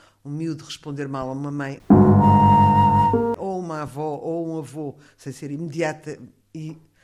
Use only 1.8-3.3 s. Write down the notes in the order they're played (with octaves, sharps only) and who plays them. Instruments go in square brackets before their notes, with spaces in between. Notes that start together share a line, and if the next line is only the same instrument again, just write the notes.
[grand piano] G1 G#2 [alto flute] F#4
[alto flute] A#5
[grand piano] A#3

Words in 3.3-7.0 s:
ou uma avó ou um avô sem ser imediata e